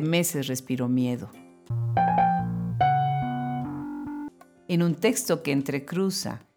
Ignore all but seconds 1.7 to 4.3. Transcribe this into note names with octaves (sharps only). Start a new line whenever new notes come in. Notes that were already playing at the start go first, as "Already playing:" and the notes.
Already playing: A#2
F3 G5
G#5
G5
A#2
C#3 F#5
B3
D4
D4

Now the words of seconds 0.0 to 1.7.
meses respiró miedo.